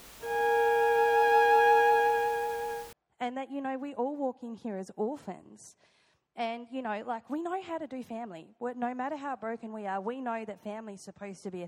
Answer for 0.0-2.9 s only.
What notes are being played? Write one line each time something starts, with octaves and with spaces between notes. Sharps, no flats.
A#4 G#5